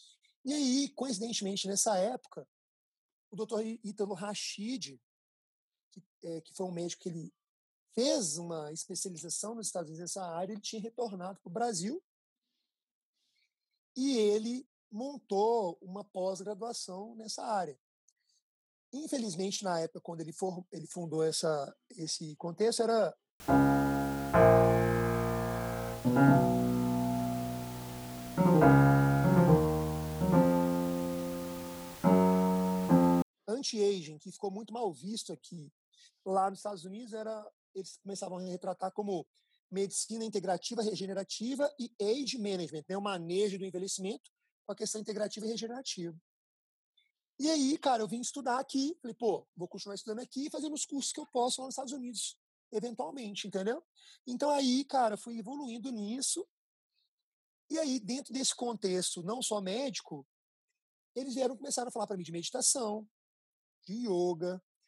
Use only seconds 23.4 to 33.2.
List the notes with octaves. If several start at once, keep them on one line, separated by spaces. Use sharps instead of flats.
C#2 C#3
A#1 A#2
B2
C#3
B1 B2
F#3
F3
D#3
C#2 C#3
F#3
F3
D#2 D#3
F#3
F2 F3
F#2 F#3
F2 F3